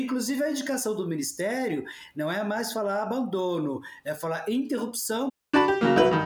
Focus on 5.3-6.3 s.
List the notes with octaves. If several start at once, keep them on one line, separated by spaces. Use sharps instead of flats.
D4 F#4 D5 A5 B5
G4
C#3 F#3 A#3
C2 F#3 E4 B4
G2 D#3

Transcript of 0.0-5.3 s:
inclusive, a indicação do Ministério não é mais falar abandono, é falar interrupção